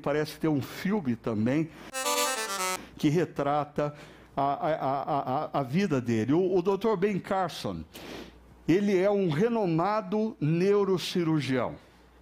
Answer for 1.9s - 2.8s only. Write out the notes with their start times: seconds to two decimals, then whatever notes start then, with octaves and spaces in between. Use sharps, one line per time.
1.94 C4
2.05 B3 D4
2.15 B3 D4
2.26 C4
2.36 A3
2.47 G3
2.58 F#3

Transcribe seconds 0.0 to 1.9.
Parece ter um filme também